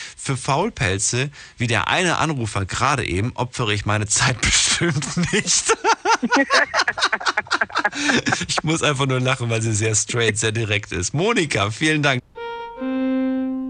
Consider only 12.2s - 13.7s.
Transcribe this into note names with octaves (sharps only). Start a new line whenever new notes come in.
A#4
C4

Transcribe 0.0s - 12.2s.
Für Faulpelze, wie der eine Anrufer gerade eben, opfere ich meine Zeit bestimmt nicht. ich muss einfach nur lachen, weil sie sehr straight, sehr direkt ist. Monika, vielen Dank.